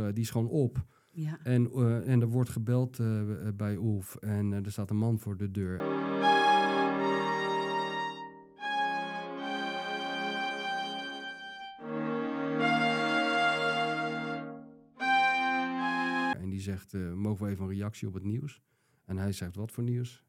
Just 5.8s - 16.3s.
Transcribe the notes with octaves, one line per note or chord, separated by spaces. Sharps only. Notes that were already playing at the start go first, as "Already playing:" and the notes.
Already playing: D#3 G3 C#4
G#5
A#5
F3 G#3 C#4 G#5
G5
D#3 A#3 C#4
F5
F3 C4 G5
G#5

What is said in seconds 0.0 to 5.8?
eh, die is gewoon op. ja. En, eh, en er wordt gebeld eh, bij Ulf. En eh, er staat een man voor de deur.